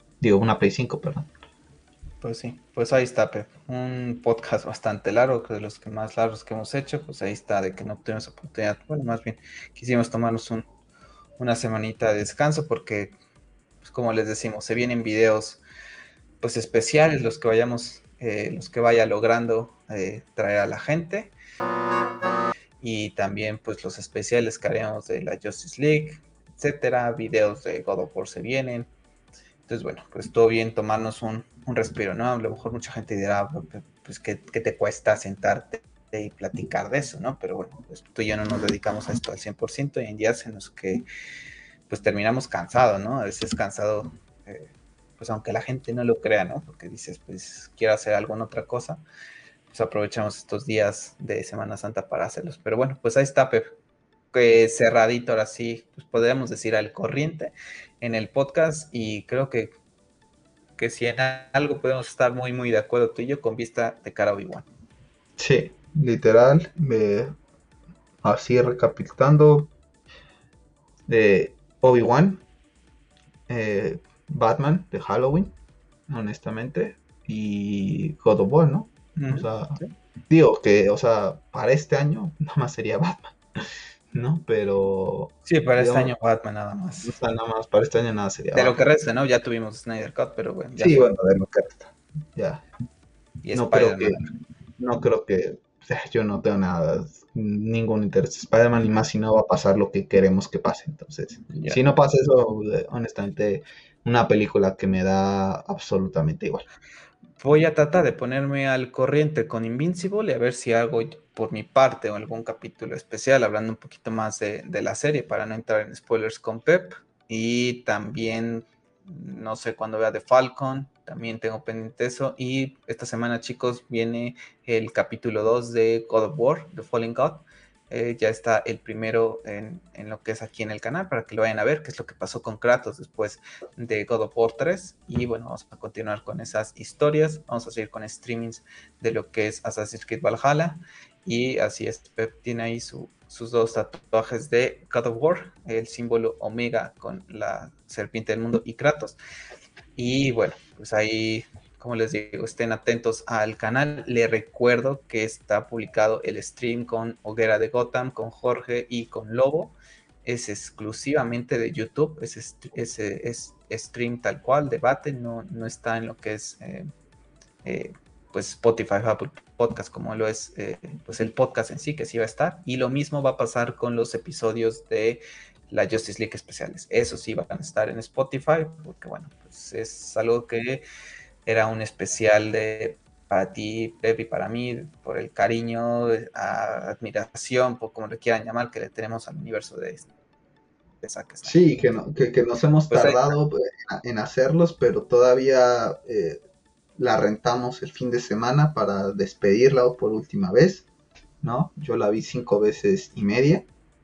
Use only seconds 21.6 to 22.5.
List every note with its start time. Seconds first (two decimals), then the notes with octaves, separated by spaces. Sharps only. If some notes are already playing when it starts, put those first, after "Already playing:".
Already playing: A#2 F#3 B3
21.90 C#5
22.22 A#2 F#3 B3 C#5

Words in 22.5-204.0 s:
y también pues los especiales que haremos de la Justice League, etcétera, videos de God of War se vienen, entonces, bueno, pues todo bien tomarnos un, respiro, ¿no? A lo mejor mucha gente dirá, pues, ¿qué, te cuesta sentarte y platicar de eso, ¿no? Pero bueno, pues tú y yo no nos dedicamos a esto al 100% y en días en los que, pues terminamos cansados, ¿no? A veces cansado, eh, pues aunque la gente no lo crea, ¿no? Porque dices, pues quiero hacer alguna otra cosa, pues aprovechamos estos días de Semana Santa para hacerlos. Pero bueno, pues ahí está, Pep. Que cerradito ahora sí, pues podríamos decir al corriente en el podcast y creo que, que si en algo podemos estar muy, muy de acuerdo tú y yo con vista de cara a Obi-Wan. Sí, literal, me, así recapitulando, de Obi-Wan, eh, Batman de Halloween, honestamente, y God of War, ¿no? O sea, digo que, o sea, para este año nada más sería Batman. ¿No? Pero. Sí, para este año Batman nada más. Nada más, para este año nada sería. De lo que resta, ¿no? Ya tuvimos Snyder Cut, pero bueno. sí, bueno, de lo que resta. Ya. no creo que. No creo que. O sea, yo no tengo nada, ningún interés. Spider-Man y más si no va a pasar lo que queremos que pase. Entonces, si no pasa eso, honestamente, una película que me da absolutamente igual. Voy a tratar de ponerme al corriente con Invincible y a ver si hago por mi parte o algún capítulo especial hablando un poquito más de, la serie para no entrar en spoilers con Pep. Y también, no sé cuándo vea The Falcon, también tengo pendiente eso. Y esta semana, chicos, viene el capítulo 2 de God of War, The Fallen God. eh, ya está el primero en, lo que es aquí en el canal para que lo vayan a ver, qué es lo que pasó con Kratos después de God of War 3. Y bueno, vamos a continuar con esas historias. Vamos a seguir con streamings de lo que es Assassin's Creed Valhalla. Y así es, Pep tiene ahí sus dos tatuajes de God of War, el símbolo Omega con la serpiente del mundo y Kratos. Y bueno, pues ahí como les digo, estén atentos al canal. Les recuerdo que está publicado el stream con Hoguera de Gotham, con Jorge y con Lobo. Es exclusivamente de YouTube, es, es, stream tal cual, debate, no, no está en lo que es eh, eh, pues Spotify, Apple Podcast, como lo es eh, pues el podcast en sí, que sí va a estar. Y lo mismo va a pasar con los episodios de la Justice League especiales. Eso sí van a estar en Spotify, porque bueno, pues es algo que era un especial de para ti, Pepe, y para mí, por el cariño, admiración, por como le quieran llamar, que le tenemos al universo de, de Sí, que, que, nos hemos pues tardado en, hacerlos, pero todavía eh, la rentamos el fin de semana para despedirla por última vez, ¿no? Yo la vi cinco veces y media.